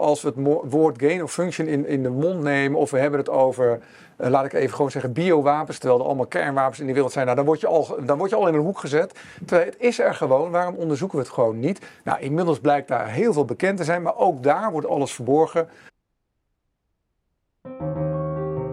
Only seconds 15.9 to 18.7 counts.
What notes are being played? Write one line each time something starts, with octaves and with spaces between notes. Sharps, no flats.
C4
D#2
D#2
C#6
G4
C3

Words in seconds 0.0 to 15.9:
Als we het woord gain of function in, in de mond nemen of we hebben het over, laat ik even gewoon zeggen, biowapens, terwijl er allemaal kernwapens in de wereld zijn, nou, dan, word je al, dan word je al in een hoek gezet. Terwijl het is er gewoon, waarom onderzoeken we het gewoon niet. Nou, inmiddels blijkt daar heel veel bekend te zijn, maar ook daar wordt alles verborgen.